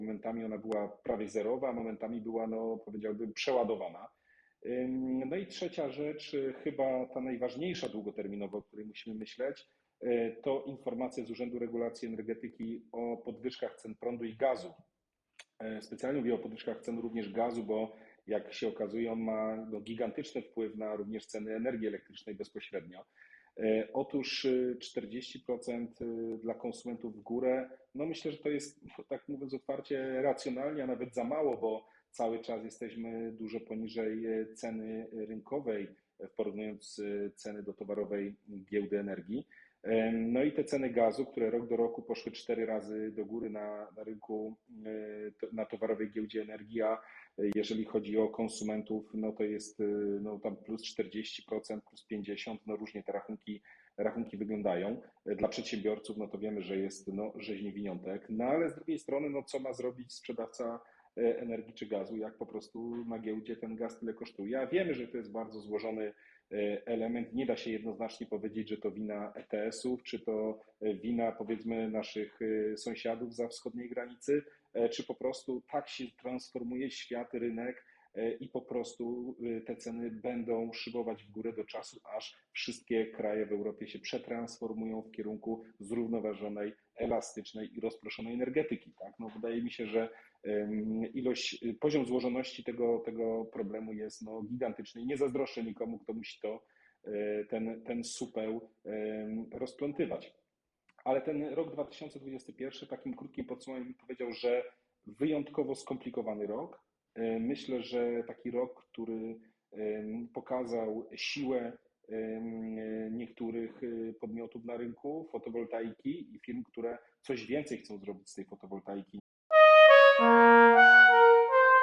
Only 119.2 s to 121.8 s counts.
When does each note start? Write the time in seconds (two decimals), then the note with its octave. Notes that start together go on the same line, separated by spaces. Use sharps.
119.52 D#5
119.89 C#5
120.20 A#3
120.75 F#5
121.11 A#4
121.51 C5